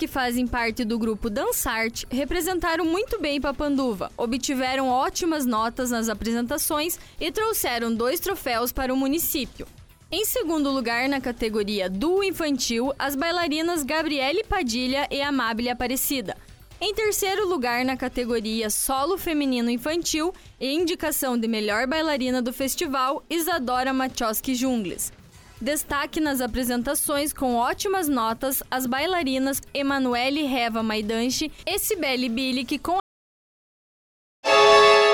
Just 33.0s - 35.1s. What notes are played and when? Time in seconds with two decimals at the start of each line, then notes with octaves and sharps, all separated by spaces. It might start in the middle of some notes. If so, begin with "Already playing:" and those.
34.46 G#4 C#5 E5 A5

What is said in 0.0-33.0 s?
que fazem parte do grupo Dansarte representaram muito bem Papanduva, obtiveram ótimas notas nas apresentações e trouxeram dois troféus para o município. Em segundo lugar, na categoria duo infantil, as bailarinas Gabriele Padilha e Amábile Aparecida. Em terceiro lugar, na categoria solo feminino infantil e indicação de melhor bailarina do festival, Isadora Machoski Jungles. Destaque nas apresentações com ótimas notas as bailarinas Emanuele Reva Maidanche e Cibele Bilic com